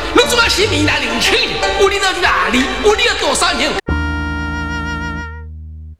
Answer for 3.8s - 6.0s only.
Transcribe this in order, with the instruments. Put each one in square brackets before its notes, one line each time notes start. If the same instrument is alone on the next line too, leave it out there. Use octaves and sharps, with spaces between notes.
[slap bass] A1 D4 [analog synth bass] D#2 [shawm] A#4